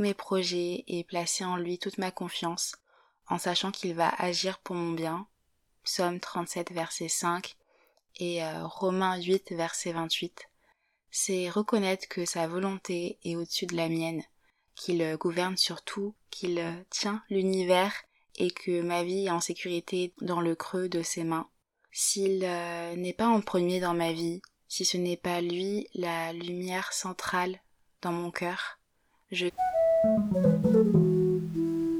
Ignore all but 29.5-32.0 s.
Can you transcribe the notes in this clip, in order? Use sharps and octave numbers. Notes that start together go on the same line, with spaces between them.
F#5
E5
A3
G#3
F#3 C#5
E3 G#3 B4
F#3 A3 B4
A4
G#4
E3 G#3 F#4
E4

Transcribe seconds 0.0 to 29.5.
mes projets et placer en lui toute ma confiance, en sachant qu'il va agir pour mon bien. Psaume 37 verset 5 et Romains 8 verset 28. C'est reconnaître que sa volonté est au-dessus de la mienne, qu'il euh, gouverne sur tout, qu'il euh, tient l'univers et que ma vie est en sécurité dans le creux de ses mains. S'il euh, n'est pas en premier dans ma vie, si ce n'est pas lui la lumière centrale dans mon cœur, je